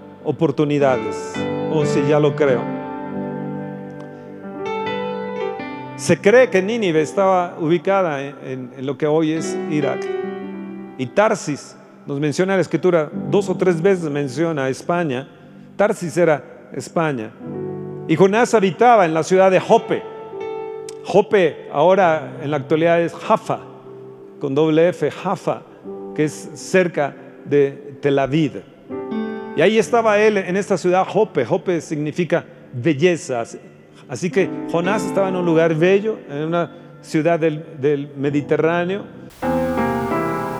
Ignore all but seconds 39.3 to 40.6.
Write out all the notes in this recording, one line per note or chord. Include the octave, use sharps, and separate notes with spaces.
E2 C4
C3 A#3
E1 E4